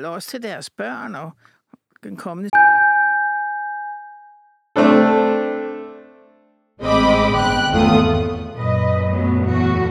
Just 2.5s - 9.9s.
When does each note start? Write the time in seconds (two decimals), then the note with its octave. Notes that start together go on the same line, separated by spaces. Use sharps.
2.53 G#5 G6
4.76 A3 C4 D4 A4
6.81 A1 G#3 C4 D#5 B5 D6
7.33 G1 G5 F#6
7.71 G#1 E2 A3 C#4 F4 D#6
8.55 F#2 A#2 B4 D#5
9.09 F#3 A3 B3
9.42 E2 A3 F#4